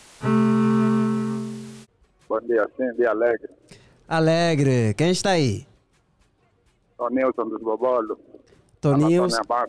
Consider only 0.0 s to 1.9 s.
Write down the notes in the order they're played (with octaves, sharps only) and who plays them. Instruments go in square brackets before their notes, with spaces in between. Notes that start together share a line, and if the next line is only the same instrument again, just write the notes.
[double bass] C3 A3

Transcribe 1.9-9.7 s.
Bom dia, sim, dia alegre. Alegre, quem está aí? Sou Nilson dos Bobolos. Tonilson.